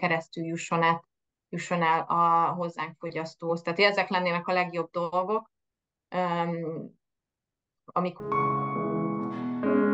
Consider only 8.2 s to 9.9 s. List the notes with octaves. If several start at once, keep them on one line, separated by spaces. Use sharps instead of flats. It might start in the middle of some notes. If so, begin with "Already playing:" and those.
Already playing: C#3 E3 G#3
C#3 C#6
E3 G#3
B2
G#3 C#4